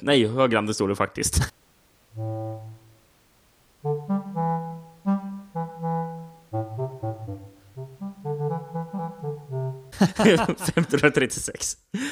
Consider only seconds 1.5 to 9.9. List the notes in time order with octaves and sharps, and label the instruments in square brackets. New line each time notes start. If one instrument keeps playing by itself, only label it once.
[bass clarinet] A2
D3
G3
E3
G3
E3
E3
A2
C3
A2
G2
C3
G3
D3
D3
E3
E3
G3
E3
D3
C3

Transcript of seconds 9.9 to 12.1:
1536.